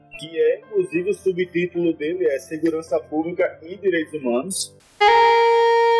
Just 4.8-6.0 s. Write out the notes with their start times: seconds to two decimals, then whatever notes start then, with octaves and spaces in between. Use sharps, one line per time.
5.01 G#4
5.08 A#4